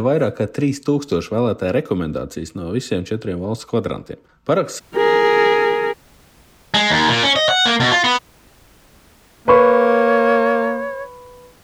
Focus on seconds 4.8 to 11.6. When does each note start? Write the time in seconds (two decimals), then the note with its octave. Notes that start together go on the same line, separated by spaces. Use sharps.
4.95 G#4 A#4
6.74 G#3
6.90 D#2
7.09 A#2
7.23 C#4
7.36 D#5
7.49 F#5
7.66 A#3
7.80 B2
7.91 F4
8.04 B3
9.48 A#3 B4 C#5 B5 C#6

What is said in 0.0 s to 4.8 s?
vairāk kā 3000 vēlētāju rekomendācijas no visiem četriem valsts kvadrantiem. Paraksts